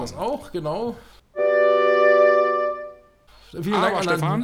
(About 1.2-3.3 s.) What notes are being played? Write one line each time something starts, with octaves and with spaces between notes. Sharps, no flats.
B3 F#4 G4 D5